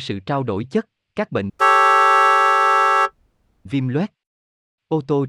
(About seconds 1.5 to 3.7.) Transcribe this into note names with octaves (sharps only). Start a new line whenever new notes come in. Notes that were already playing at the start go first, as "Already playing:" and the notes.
G4 A4 C#5